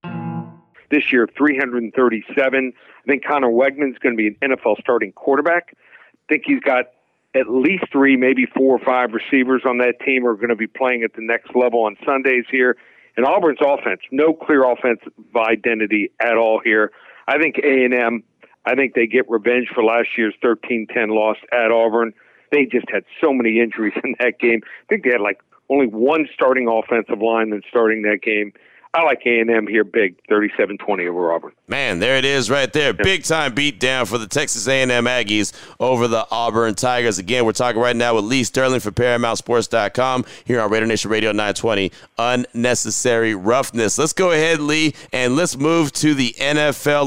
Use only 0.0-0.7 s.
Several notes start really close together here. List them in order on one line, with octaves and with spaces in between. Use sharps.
F3 A#2 E3